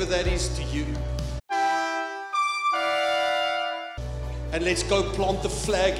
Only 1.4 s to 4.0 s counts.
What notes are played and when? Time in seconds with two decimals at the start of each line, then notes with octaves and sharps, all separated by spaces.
1.51 E4 G4 G5
2.33 D6
2.73 E4 D5 F5 F#5